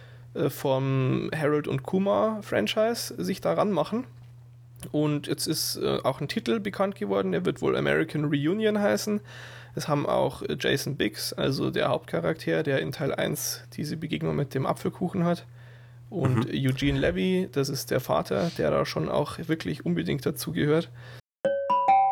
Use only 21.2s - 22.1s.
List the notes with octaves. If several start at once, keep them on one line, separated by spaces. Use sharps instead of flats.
C#5
B5
G5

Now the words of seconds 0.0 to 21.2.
äh, vom Harold und Kumar Franchise sich daran machen. Und jetzt ist äh, auch ein Titel bekannt geworden, der wird wohl American Reunion heißen. Es haben auch äh, Jason Biggs, also der Hauptcharakter, der in Teil 1 diese Begegnung mit dem Apfelkuchen hat. Und mhm. Eugene Levy, das ist der Vater, der da schon auch wirklich unbedingt dazu gehört.